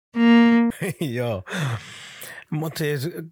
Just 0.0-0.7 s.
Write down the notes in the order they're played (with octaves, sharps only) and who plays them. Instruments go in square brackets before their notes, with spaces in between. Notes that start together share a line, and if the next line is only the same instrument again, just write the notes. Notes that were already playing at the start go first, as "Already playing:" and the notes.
[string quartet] A#3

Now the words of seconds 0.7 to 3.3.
joo. Mutta siis,